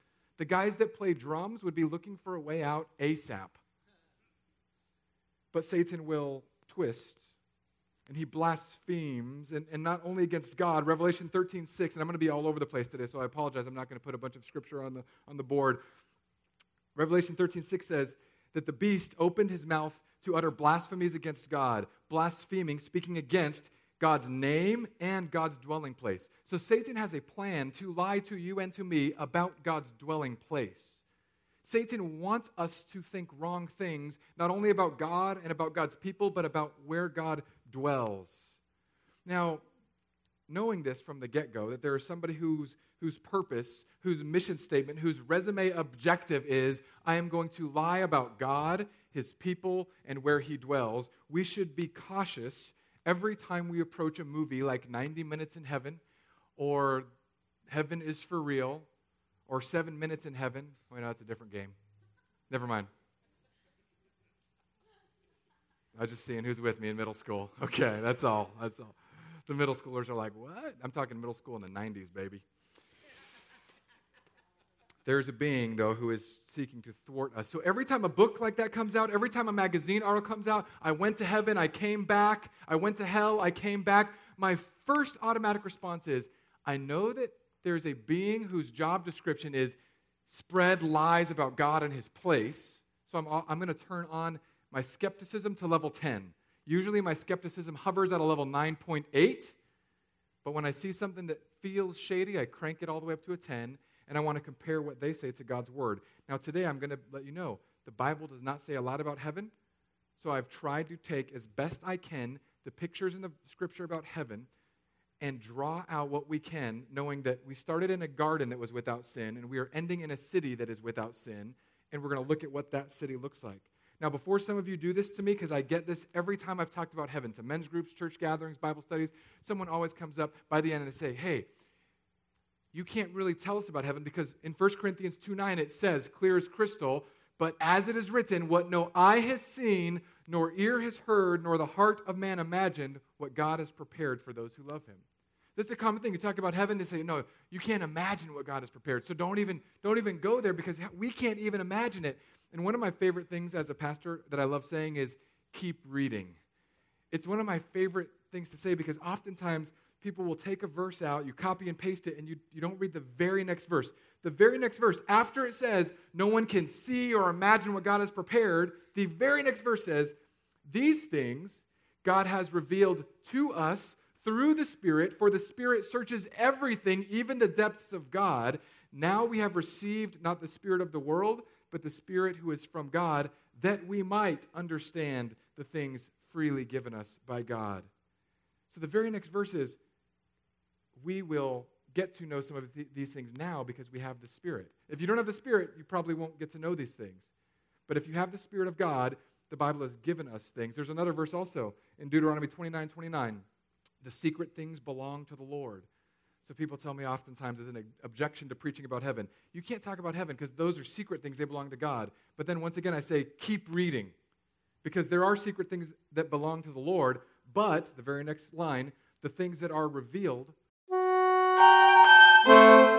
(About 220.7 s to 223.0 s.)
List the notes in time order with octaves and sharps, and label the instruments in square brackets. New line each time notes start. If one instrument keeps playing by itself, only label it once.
[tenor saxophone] F#4
[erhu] G5 [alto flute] A#5
[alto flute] A5 [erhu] G6
[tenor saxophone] A3 [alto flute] C4 [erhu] C5